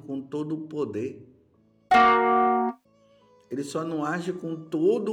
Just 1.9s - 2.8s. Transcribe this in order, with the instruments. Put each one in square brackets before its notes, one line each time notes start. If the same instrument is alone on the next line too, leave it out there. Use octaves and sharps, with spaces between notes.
[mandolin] A#3 F#4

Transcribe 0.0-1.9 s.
com todo o poder.